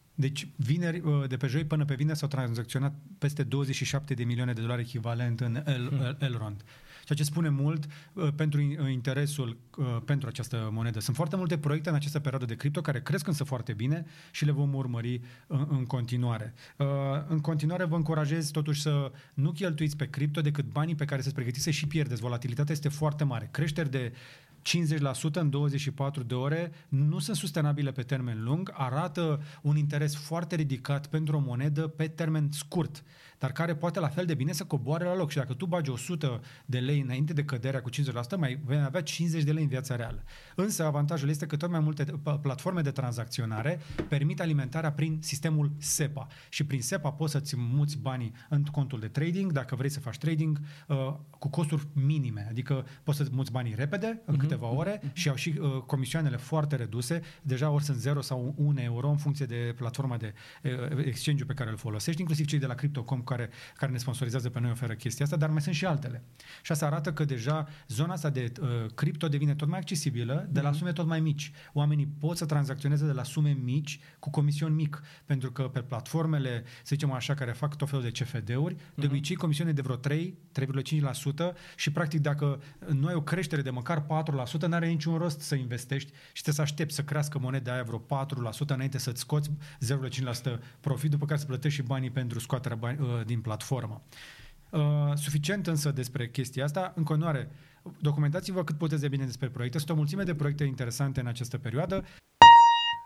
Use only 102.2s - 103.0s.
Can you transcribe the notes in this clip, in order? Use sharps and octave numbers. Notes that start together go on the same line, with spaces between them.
A#5